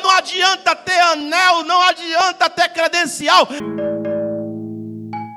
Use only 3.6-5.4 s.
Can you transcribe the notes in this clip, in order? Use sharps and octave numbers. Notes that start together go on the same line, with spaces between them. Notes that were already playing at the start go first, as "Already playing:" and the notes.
Already playing: A2 E3 G#3
D5
D5
G#5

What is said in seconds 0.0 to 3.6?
não adianta ter anel, não adianta ter credencial,